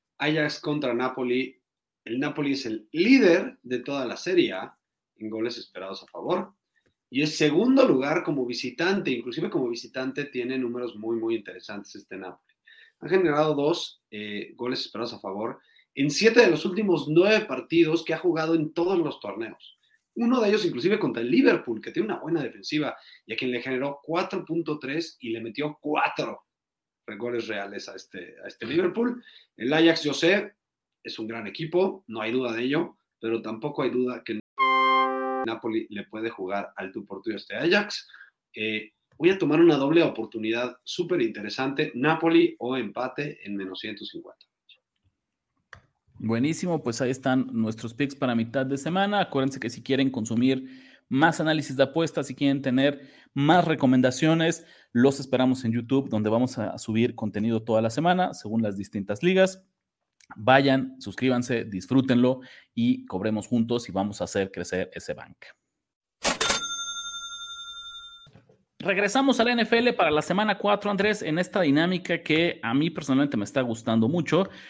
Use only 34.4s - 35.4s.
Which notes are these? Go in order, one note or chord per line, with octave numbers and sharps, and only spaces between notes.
C4 G4 C6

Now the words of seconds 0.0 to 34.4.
Ajax contra Napoli. el Napoli es el líder de toda la Serie en goles esperados a favor y es segundo lugar como visitante, inclusive como visitante tiene números muy, muy interesantes este Napoli. Han generado dos eh, goles esperados a favor en siete de los últimos nueve partidos que ha jugado en todos los torneos. Uno de ellos inclusive contra el Liverpool, que tiene una buena defensiva y a quien le generó 4.3 y le metió 4 goles reales a este, a este Liverpool. El Ajax, yo sé, es un gran equipo, no hay duda de ello, pero tampoco hay duda que el